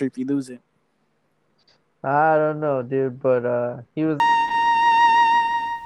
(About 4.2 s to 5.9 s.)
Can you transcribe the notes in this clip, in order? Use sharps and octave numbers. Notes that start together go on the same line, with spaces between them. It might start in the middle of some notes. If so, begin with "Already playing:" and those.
Already playing: A#5
A#5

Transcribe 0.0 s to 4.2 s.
if you lose it. I don't know, dude, but uh he was